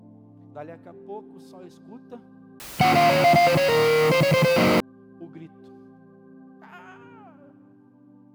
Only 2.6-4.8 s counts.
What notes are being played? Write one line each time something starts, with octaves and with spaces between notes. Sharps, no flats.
D#3 A#3 C#4 F4 F#5
F5
C#5
F5
F5
C5
C#5
A#4
C5
C#5
C5
C5
F#3 A#3 D#4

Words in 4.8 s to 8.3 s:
o grito. Ah!